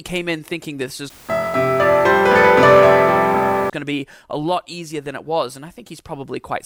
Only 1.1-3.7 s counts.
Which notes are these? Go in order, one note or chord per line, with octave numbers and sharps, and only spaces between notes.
F1 E5
C3 E5
F2 D5
G3 C5
B4
F1 A4
B4
C3
D5
F2 E5
G3
F1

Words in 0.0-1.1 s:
came in thinking this was